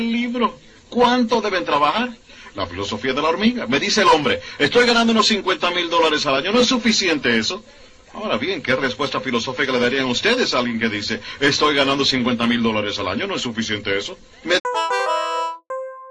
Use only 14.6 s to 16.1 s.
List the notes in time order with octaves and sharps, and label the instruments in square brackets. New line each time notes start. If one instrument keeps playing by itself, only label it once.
[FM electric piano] B4
[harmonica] E4 [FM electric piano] A4
[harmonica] G4 [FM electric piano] B4
[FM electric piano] C5
[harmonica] E4 [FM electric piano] D#5
[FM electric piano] C5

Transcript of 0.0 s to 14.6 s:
el libro, ¿cuánto deben trabajar? La filosofía de la hormiga. Me dice el hombre, estoy ganando unos 50 mil dólares al año. ¿No es suficiente eso? Ahora bien, ¿qué respuesta filosófica le darían ustedes a alguien que dice, estoy ganando 50 mil dólares al año, no es suficiente eso? Me